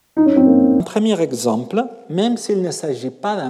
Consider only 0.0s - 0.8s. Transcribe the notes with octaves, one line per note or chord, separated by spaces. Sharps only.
D#4
C#4
C4
A#3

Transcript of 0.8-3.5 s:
premier exemple, même s'il ne s'agit pas d'un